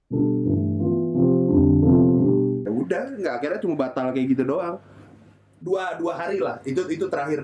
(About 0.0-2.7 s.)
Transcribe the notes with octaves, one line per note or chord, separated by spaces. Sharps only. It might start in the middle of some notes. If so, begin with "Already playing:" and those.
B2 G3 D4 A4
G2 E3 A3
E3 B3 F4
C3 F3 C4 G4
F2 D3 G3 D4
C3 F3 B3 E4 A4
B2 G3 D4 G4